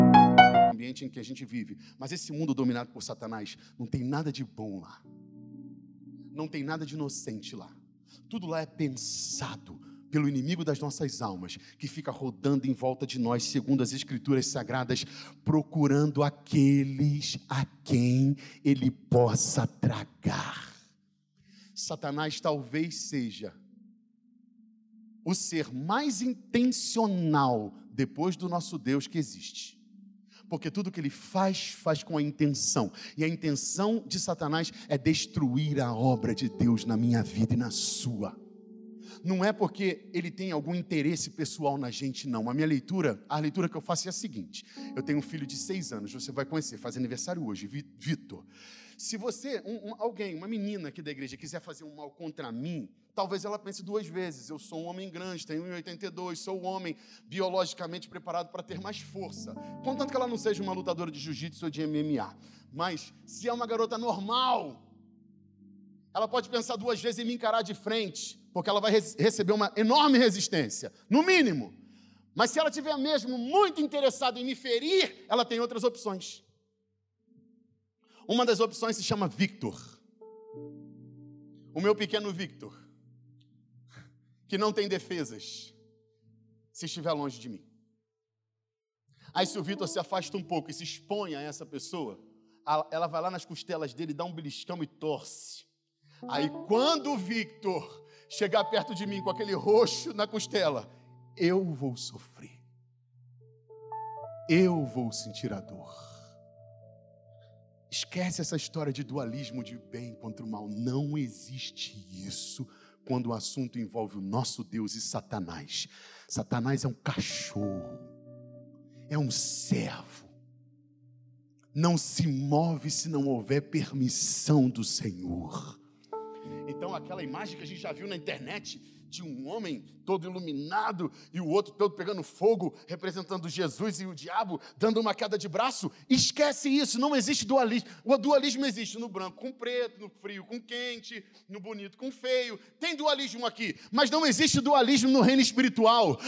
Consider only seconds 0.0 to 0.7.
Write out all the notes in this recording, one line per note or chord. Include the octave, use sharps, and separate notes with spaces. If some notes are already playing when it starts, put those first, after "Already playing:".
Already playing: B1 B2 F#3 B3
G#5
F#5
F5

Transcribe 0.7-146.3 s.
ambiente em que a gente vive, mas esse mundo dominado por Satanás, não tem nada de bom lá. Não tem nada de inocente lá. Tudo lá é pensado pelo inimigo das nossas almas, que fica rodando em volta de nós, segundo as Escrituras Sagradas, procurando aqueles a quem ele possa tragar. Satanás talvez seja o ser mais intencional depois do nosso Deus que existe. Porque tudo que ele faz, faz com a intenção. E a intenção de Satanás é destruir a obra de Deus na minha vida e na sua não é porque ele tem algum interesse pessoal na gente, não. A minha leitura, a leitura que eu faço é a seguinte: eu tenho um filho de seis anos, você vai conhecer, faz aniversário hoje, Vitor. Se você, um, um, alguém, uma menina aqui da igreja, quiser fazer um mal contra mim, talvez ela pense duas vezes. Eu sou um homem grande, tenho 1,82, sou um homem biologicamente preparado para ter mais força. Contanto que ela não seja uma lutadora de jiu-jitsu ou de MMA. Mas se é uma garota normal, ela pode pensar duas vezes em me encarar de frente, porque ela vai receber uma enorme resistência, no mínimo. Mas se ela tiver mesmo muito interessada em me ferir, ela tem outras opções. Uma das opções se chama Victor. O meu pequeno Victor, que não tem defesas, se estiver longe de mim. Aí, se o Victor se afasta um pouco e se expõe a essa pessoa, ela vai lá nas costelas dele, dá um beliscão e torce. Aí quando o Victor chegar perto de mim com aquele roxo na costela, eu vou sofrer. Eu vou sentir a dor. Esquece essa história de dualismo de bem contra o mal. Não existe isso quando o assunto envolve o nosso Deus e Satanás. Satanás é um cachorro, é um servo. Não se move se não houver permissão do Senhor. Então, aquela imagem que a gente já viu na internet de um homem todo iluminado e o outro todo pegando fogo, representando Jesus e o diabo, dando uma queda de braço, esquece isso, não existe dualismo. O dualismo existe no branco com preto, no frio com quente, no bonito com feio. Tem dualismo aqui, mas não existe dualismo no reino espiritual.